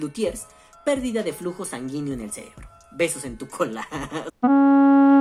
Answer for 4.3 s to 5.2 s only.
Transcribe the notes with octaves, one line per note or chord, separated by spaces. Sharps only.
B3
C#4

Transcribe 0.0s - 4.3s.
Luthiers, pérdida de flujo sanguíneo en el cerebro. Besos en tu cola. o